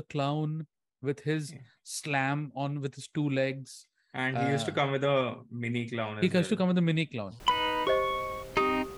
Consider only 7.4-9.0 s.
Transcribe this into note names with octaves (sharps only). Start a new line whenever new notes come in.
D#4 B4 B5
G4 C5 D#5 C#6
C4 D#4 G4 D#6